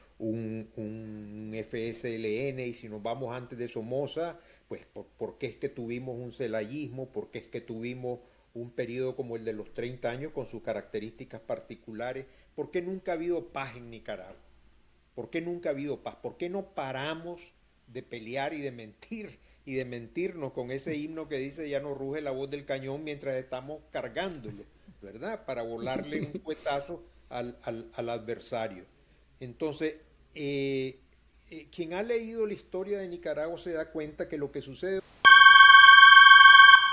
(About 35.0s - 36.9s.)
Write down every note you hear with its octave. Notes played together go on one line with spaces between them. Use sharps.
C#6 G6